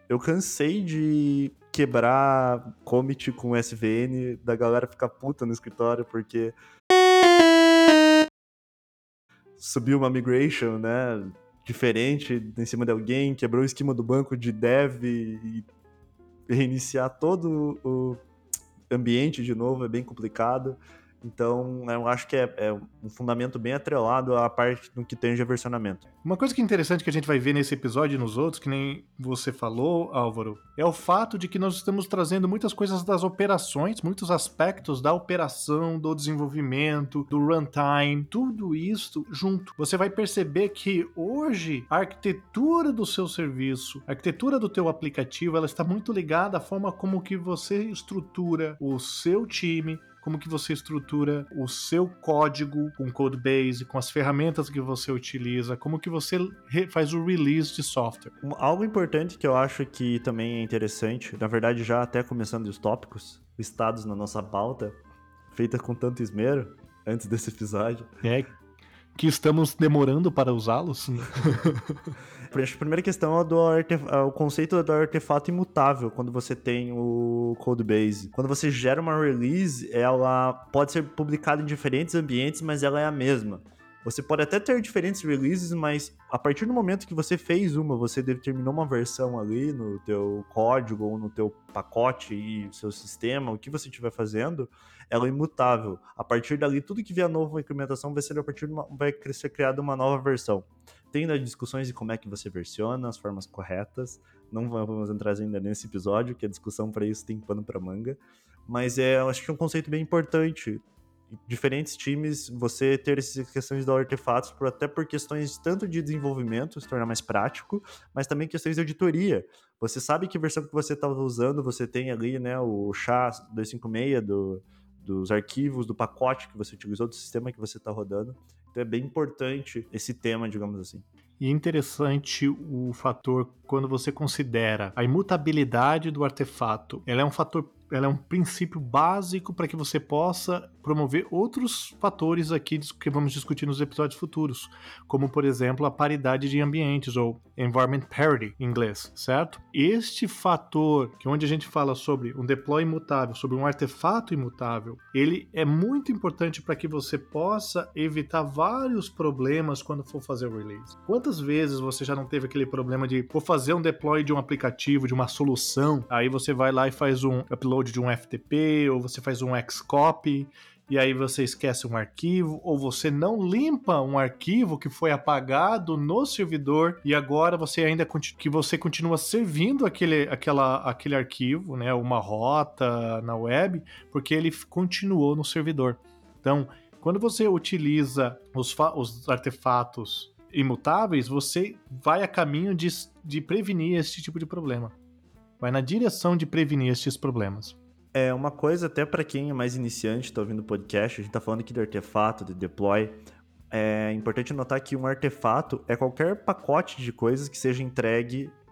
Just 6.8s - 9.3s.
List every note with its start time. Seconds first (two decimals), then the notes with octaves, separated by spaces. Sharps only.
6.90 F#4
7.23 F4
7.39 E4
7.88 D#4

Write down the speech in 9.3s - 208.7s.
subiu uma migration, né? Diferente em cima de alguém, quebrou o esquema do banco de dev e reiniciar todo o ambiente de novo é bem complicado. Então, eu acho que é, é, um fundamento bem atrelado à parte do que tange a versionamento. Uma coisa que é interessante que a gente vai ver nesse episódio e nos outros, que nem você falou, Álvaro, é o fato de que nós estamos trazendo muitas coisas das operações, muitos aspectos da operação, do desenvolvimento, do runtime, tudo isso junto. Você vai perceber que hoje a arquitetura do seu serviço, a arquitetura do teu aplicativo, ela está muito ligada à forma como que você estrutura o seu time, como que você estrutura o seu código com codebase, com as ferramentas que você utiliza, como que você faz o release de software. Algo importante que eu acho que também é interessante, na verdade já até começando os tópicos listados na nossa pauta, feita com tanto esmero antes desse episódio. É, que estamos demorando para usá-los? a primeira questão é, do é o conceito do artefato imutável quando você tem o codebase. Quando você gera uma release, ela pode ser publicada em diferentes ambientes, mas ela é a mesma. Você pode até ter diferentes releases, mas a partir do momento que você fez uma, você determinou uma versão ali no teu código ou no teu pacote e seu sistema, o que você estiver fazendo, ela é imutável. A partir dali, tudo que vier nova implementação vai ser a partir de uma, vai ser criada uma nova versão. Tem discussões de como é que você versiona, as formas corretas. Não vamos entrar ainda nesse episódio, que a discussão para isso tem pano para manga. Mas é, acho que é um conceito bem importante diferentes times você ter essas questões de artefatos, por, até por questões tanto de desenvolvimento, se tornar mais prático, mas também questões de auditoria. Você sabe que versão que você estava usando, você tem ali né, o SHA-256 do, dos arquivos, do pacote que você utilizou, do sistema que você está rodando. Então é bem importante esse tema, digamos assim. E interessante o fator quando você considera a imutabilidade do artefato. Ela é um fator ela é um princípio básico para que você possa promover outros fatores aqui que vamos discutir nos episódios futuros, como por exemplo a paridade de ambientes ou environment parity em inglês, certo? Este fator, que é onde a gente fala sobre um deploy imutável, sobre um artefato imutável, ele é muito importante para que você possa evitar vários problemas quando for fazer o release. Quantas vezes você já não teve aquele problema de vou fazer um deploy de um aplicativo, de uma solução, aí você vai lá e faz um upload upload de um FTP, ou você faz um Xcopy, e aí você esquece um arquivo, ou você não limpa um arquivo que foi apagado no servidor e agora você ainda que você continua servindo aquele, aquela, aquele arquivo, né, uma rota na web, porque ele continuou no servidor. Então, quando você utiliza os, os artefatos imutáveis, você vai a caminho de, de prevenir esse tipo de problema vai na direção de prevenir estes problemas. É uma coisa até para quem é mais iniciante, está ouvindo o podcast, a gente está falando aqui de artefato, de deploy. é importante notar que um artefato é qualquer pacote de coisas que seja entregue